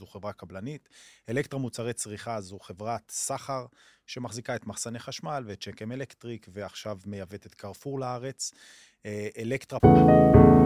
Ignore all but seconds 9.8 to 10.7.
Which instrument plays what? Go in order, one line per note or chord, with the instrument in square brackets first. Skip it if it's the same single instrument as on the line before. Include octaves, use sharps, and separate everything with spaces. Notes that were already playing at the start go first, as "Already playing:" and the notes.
[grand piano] E2 C#3 E3 A3 F#5
D#5
E2 C#3 E3 A3